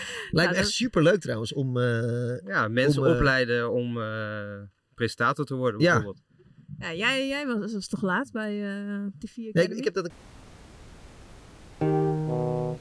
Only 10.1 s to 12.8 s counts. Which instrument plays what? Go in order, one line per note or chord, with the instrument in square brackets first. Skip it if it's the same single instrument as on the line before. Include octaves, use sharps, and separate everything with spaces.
[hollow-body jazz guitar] D#3 [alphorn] G4
[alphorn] B2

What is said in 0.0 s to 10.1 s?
Lijkt me dat- echt super leuk trouwens om. Ja, mensen om, opleiden om presentator te worden bijvoorbeeld. ja, jij, jij was, was toch laat bij eh TV Nee, ik, ik heb dat een